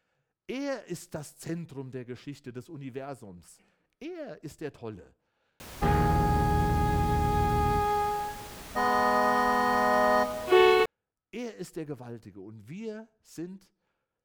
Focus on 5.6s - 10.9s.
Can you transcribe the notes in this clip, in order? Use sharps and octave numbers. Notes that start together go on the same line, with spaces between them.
E1 A#1 D#2 G#4
G#3 B3 D#5
F#4 A4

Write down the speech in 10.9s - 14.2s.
Er ist der Gewaltige. Und wir sind